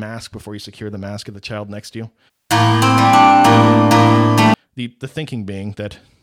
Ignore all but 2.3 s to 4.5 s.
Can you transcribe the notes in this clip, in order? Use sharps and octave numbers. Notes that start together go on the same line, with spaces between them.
A2 A#3
C4
G3
D4
A2 A#3
A2 A#3
G3 A3